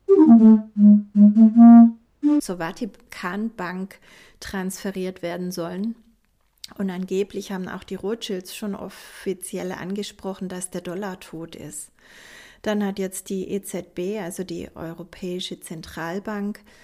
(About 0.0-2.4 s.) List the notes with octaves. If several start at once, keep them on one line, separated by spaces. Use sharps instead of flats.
G4
D#4
A#3
A3
G#3
G#3
A3
A#3
D4